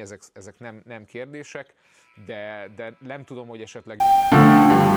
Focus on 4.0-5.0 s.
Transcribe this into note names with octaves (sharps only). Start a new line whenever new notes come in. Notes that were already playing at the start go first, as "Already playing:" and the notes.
Already playing: G5
D3 F3 A3
G2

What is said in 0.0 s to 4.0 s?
ezek, ezek nem, nem kérdések, de, de nem tudom, hogy esetleg